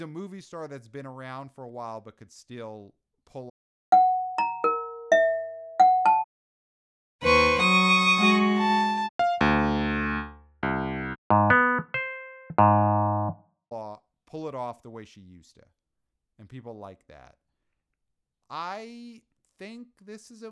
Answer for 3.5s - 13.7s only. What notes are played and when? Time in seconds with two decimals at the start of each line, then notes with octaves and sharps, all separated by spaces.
3.92 F#5
4.38 A#5
4.64 A#4
5.12 E5
5.80 F#5
6.06 A5
7.23 D#2 B4 C5 C#6
7.59 F#3 C#6 D#6
8.18 G#3 F#4
8.58 A5
9.19 F5
9.41 D2
10.63 C2
11.30 G#2
11.50 B3
11.94 C5
12.58 G#2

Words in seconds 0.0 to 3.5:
a movie star that's been around for a while but could still pull